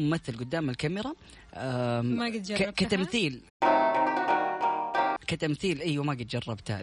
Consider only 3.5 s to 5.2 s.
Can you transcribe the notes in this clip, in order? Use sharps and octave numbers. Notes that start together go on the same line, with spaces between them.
C3 D#3 F#3 A3
C3 D#3
G4
F#4
D#3 G3 A#3 F#4
D#3 G3 A#3
C3 D#3 F#3 A#3 G4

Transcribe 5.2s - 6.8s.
كتمثيل أيوه ما قد جربتها.